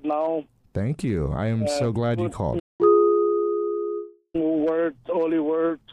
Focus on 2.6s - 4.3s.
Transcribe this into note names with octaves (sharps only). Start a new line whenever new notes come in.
F4 G#4 D#6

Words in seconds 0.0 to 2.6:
now. Thank you. I am so Uh, glad you called.